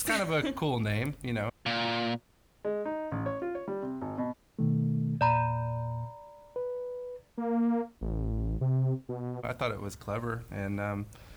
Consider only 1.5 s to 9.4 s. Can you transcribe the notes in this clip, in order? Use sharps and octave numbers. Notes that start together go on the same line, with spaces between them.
A#2
G#3
D#4
A1
C#5
F4
C#5
G3
C3
G#1
B2
B2 D#3 A3
E2 A#2 D5 A#5 B5
B4
A#3
A1
C3
B2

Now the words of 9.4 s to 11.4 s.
I thought it was clever, and um,